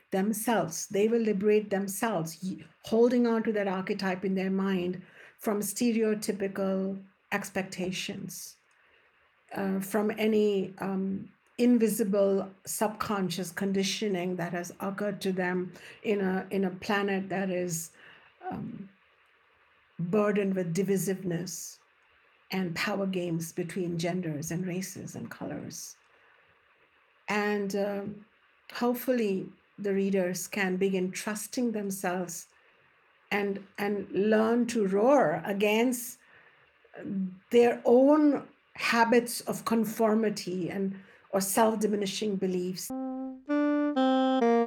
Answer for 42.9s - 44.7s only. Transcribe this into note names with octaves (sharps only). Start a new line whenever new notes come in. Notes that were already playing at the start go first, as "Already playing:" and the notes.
Already playing: C4
D4
C4
A#3